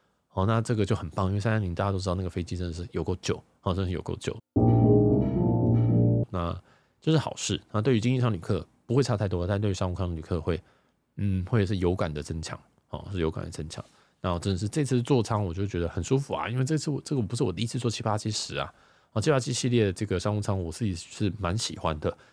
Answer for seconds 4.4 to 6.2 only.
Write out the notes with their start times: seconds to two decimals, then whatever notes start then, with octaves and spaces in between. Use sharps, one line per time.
4.56 A#1
4.81 G#2 D#3 G#3
5.09 C2
5.36 A#2 F3
5.62 A#1
5.89 A#2 F3 G#3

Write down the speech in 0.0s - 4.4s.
哦，那这个就很棒，因为三三零大家都知道那个飞机真的是有够旧，哦，真的是有够旧。